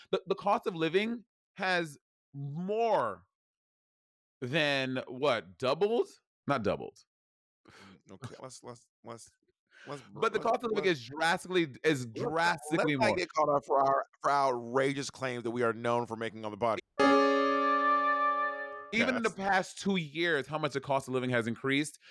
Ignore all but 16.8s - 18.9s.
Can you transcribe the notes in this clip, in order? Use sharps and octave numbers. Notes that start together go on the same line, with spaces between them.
C#4 G#4 D5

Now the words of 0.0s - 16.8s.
The, the cost of living has more than what? Doubled? Not doubled. Mm, Okay, let's let's let's let's. But the cost of living is drastically is drastically let's not get caught up for our for our outrageous claims that we are known for making on the podcast.